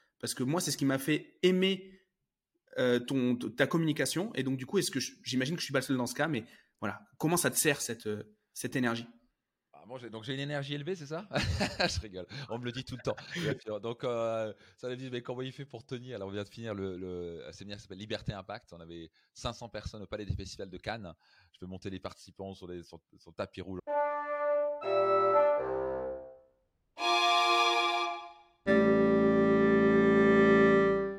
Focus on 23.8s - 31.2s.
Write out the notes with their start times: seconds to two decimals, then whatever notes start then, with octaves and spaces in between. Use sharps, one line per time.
23.88 D4
24.82 A#2 G3 E6
25.33 D4
25.57 C2
26.99 F4 A#4 G#5 D6
28.67 A1 G3